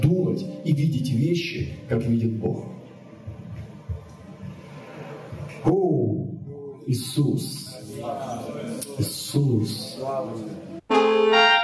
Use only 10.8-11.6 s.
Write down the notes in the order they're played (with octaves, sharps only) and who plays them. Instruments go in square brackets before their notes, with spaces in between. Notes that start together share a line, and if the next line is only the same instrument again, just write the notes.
[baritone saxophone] A3 [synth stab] C4 G#4
[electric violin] F5 G5 [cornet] A#5